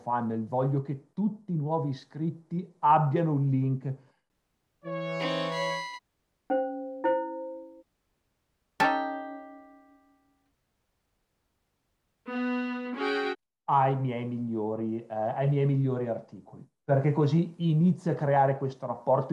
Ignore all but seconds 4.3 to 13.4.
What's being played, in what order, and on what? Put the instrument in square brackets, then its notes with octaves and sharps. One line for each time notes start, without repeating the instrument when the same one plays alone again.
[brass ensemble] E3 C#5
[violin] C4 D#4
B5 C7
[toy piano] C#4 C5
E4 C5
[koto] C#4 A4 [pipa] D#4 G4
[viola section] B3
C#4 F#4 G#4 G5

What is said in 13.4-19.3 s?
ai miei migliori, eh, ai miei migliori articoli, perché così inizio a creare questo rapporto,